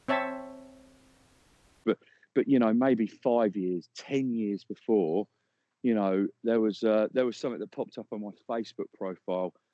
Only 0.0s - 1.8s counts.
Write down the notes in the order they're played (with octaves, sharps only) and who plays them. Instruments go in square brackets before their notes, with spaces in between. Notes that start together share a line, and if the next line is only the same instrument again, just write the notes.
[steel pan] C4 C#5 E5 A5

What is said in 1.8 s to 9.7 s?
but but you know maybe five years ten years before you know there was uh, there was something that popped up on my facebook profile